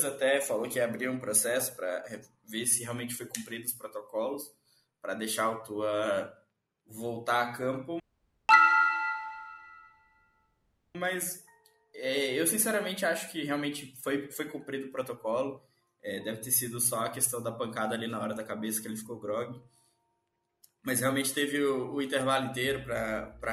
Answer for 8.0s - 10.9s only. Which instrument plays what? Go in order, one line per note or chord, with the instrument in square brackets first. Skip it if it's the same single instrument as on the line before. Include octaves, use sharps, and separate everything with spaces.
[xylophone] A5 E6 F6 B6